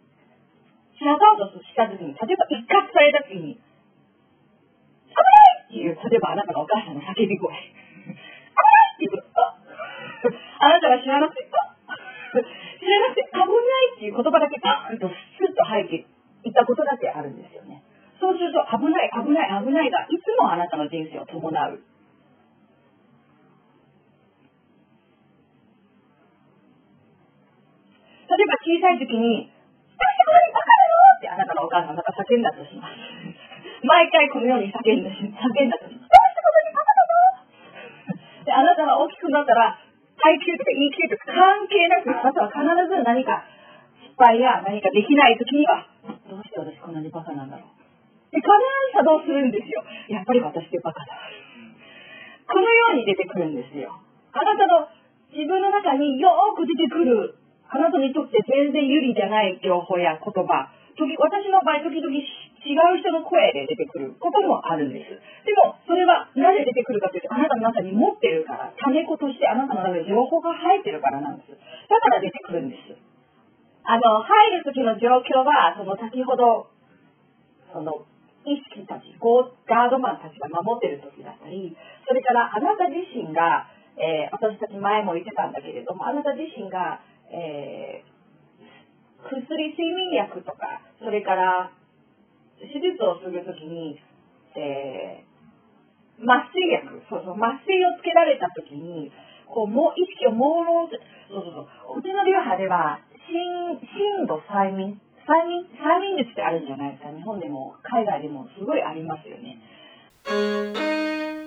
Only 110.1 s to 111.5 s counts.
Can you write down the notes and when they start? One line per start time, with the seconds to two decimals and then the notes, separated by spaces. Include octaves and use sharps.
110.26 G#3 C#5
110.74 D#4